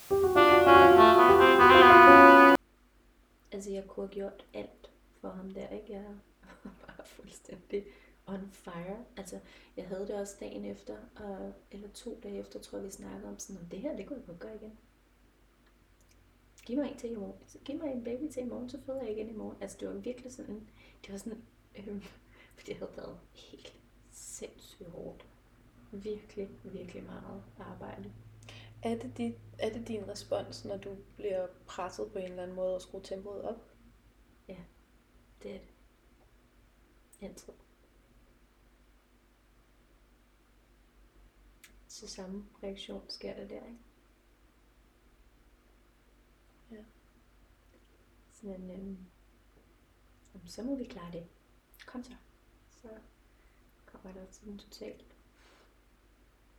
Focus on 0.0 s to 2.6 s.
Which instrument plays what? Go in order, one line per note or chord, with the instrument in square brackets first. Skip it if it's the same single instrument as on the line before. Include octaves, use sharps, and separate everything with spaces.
[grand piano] G4
F#4
[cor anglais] D4 [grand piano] F4
[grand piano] F#4
[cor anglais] C#4 [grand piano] F4
[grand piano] F#4
F4
[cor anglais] A3 [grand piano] F#4
[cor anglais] B3
[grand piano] G4
[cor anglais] C4
[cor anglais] B3 [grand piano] F#4
[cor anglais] C4 [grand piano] F4
[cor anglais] B3
[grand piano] F4
C#4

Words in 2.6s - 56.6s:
Altså, jeg kunne have gjort alt for ham der, ikke? Jeg var bare fuldstændig on fire. Altså, jeg havde det også dagen efter, og, eller to dage efter, tror jeg, vi snakkede om sådan, om det her, det kunne jeg godt gøre igen. Giv mig en til i morgen. Giv mig en baby til i morgen, så føder jeg igen i morgen. Altså, det var virkelig sådan, det var sådan, øh, det havde været helt sindssygt hårdt. Virkelig, virkelig meget arbejde. Er det, dit, er det din respons, når du bliver presset på en eller anden måde og skruer tempoet op? Det er det. Altid. Så samme reaktion sker der der, ikke? Ja. Sådan, øhm, så må vi klare det. Kom så. Så kommer der sådan en totalt